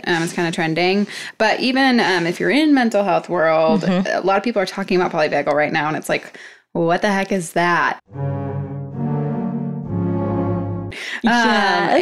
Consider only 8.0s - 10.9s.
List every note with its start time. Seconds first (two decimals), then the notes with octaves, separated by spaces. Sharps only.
8.11 G2 C#3
8.93 D3 F#3 A3 A#3
9.85 G#1 G#2 F3 C#4